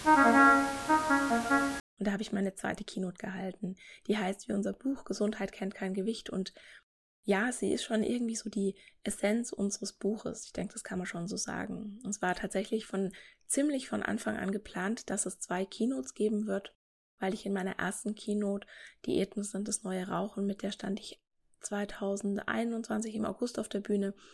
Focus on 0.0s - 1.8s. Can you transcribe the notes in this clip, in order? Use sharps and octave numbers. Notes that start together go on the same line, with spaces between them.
D#4
C#4
A#3
C#4
D#4
C#4
A#3
C#4